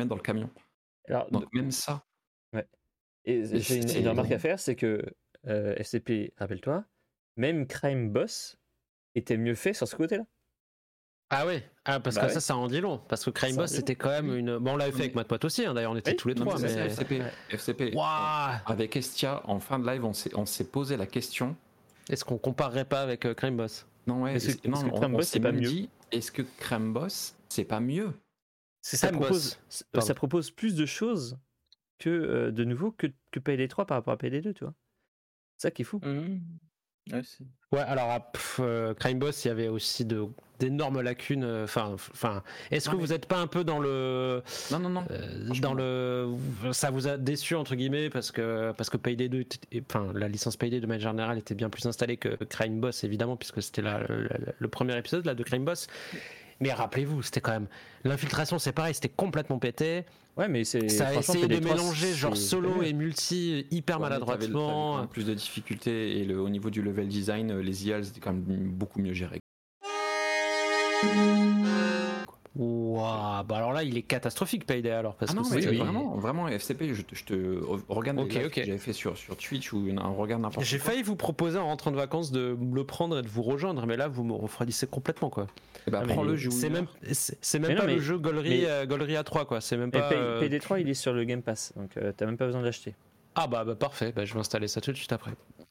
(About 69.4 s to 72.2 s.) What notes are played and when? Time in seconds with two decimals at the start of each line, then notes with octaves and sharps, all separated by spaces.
69.83 D#4 G#4
71.03 G#3
71.64 F3 F#3 C4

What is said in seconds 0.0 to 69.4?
mettre dans le camion. Alors, Donc même ça, Et Et j'ai une, remarque à faire, c'est que euh, FCP, rappelle-toi, même Crime Boss était mieux fait sur ce côté-là. Ah ouais, ah, parce Bah que ouais. ça, ça en dit long. Parce que Crime Boss, c'était quand même une. Bon, on l'avait fait avec Matt Poit aussi, hein, d'ailleurs, on était Oui, tous les non, trois. mais Mais... FCP, Ouais. FCP. Waouh Avec Estia, en fin de live, on s'est, on s'est posé la question. Est-ce qu'on comparerait pas avec euh, Crime Boss? Non, ouais, non, s'est c'est pas mieux. est-ce que Crème Boss, c'est pas mieux? C'est Ça propose, ça propose plus de choses que euh, de nouveau que, que Payday 3 par rapport à Payday 2, tu vois. C'est ça qui est fou. Ouais, Ouais, alors, pff, euh, Crime Boss, il y avait aussi de, d'énormes lacunes. euh, Enfin, enfin, est-ce que mais- vous n'êtes pas un peu dans le. Non, non, non. euh, dans le. Ça vous a déçu, entre guillemets, parce que, parce que Payday 2, était- enfin, la licence Payday de manière générale était bien plus installée que Crime Boss, évidemment, puisque c'était le premier épisode là, de Crime Boss. Mais rappelez-vous, c'était quand même. L'infiltration, c'est pareil, c'était complètement pété. Ouais, mais c'est. Ça a essayé de Payday 3, mélanger genre solo et multi hyper Ouais, maladroitement. plus de difficultés et le, au niveau du level design, euh, les IA, étaient quand même beaucoup mieux gérées.